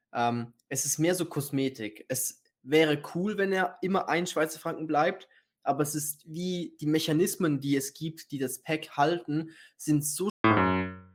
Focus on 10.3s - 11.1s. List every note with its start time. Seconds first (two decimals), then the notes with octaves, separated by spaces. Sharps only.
10.44 A2
10.50 G#2
10.57 F#2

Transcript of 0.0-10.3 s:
Ähm, es ist mehr so Kosmetik. Es wäre cool, wenn er immer ein Schweizer Franken bleibt, aber es ist wie die Mechanismen, die es gibt, die das Pack halten, sind so